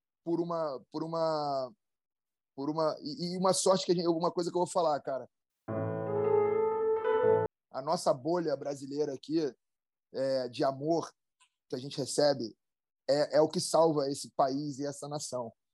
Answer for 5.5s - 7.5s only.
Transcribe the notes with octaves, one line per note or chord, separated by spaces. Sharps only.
A2 E3
G#4
A4
G#4
A4
A4
A4
B4
A4
A2 E3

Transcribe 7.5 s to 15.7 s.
a nossa bolha brasileira aqui é, de amor que a gente recebe é, é o que salva esse país e essa nação,